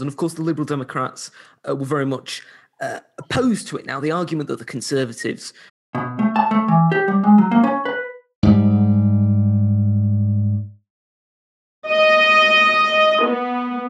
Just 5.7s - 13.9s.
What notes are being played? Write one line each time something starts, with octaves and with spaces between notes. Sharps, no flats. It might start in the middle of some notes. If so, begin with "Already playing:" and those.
B2
A3
A5
A3
E3
G4
G3
G#3
F#3
A#3
C#4
B4
G#2 G3
D#5
B3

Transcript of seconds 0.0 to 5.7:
And of course, the Liberal Democrats uh, were very much uh, opposed to it. Now, the argument that the Conservatives